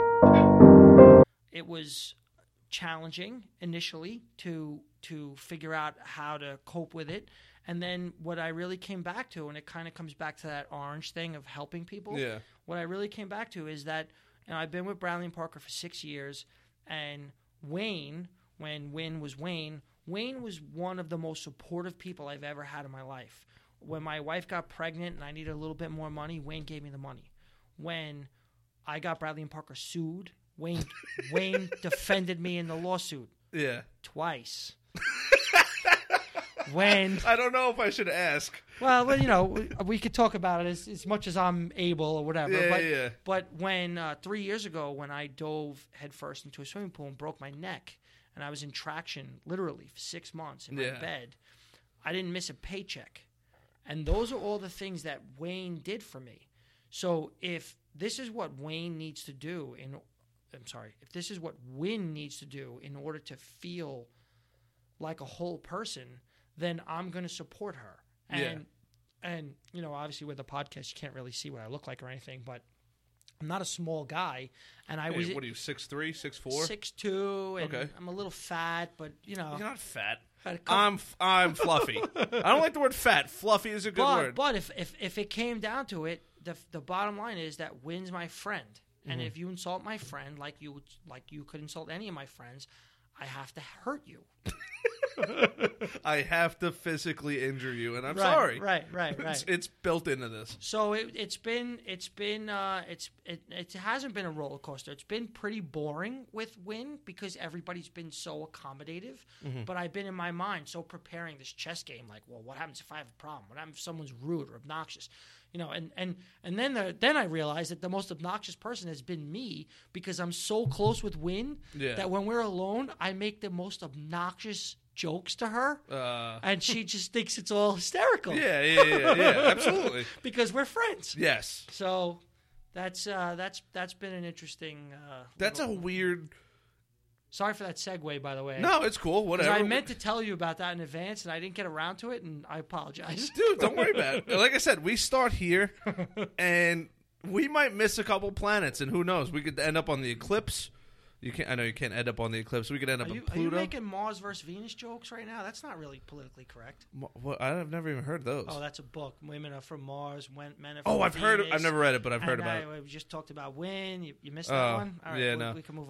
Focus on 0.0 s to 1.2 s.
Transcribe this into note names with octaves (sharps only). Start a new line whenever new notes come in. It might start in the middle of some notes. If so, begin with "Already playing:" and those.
Already playing: A#4
G1
F2 D#3 G3
G1 G4 C5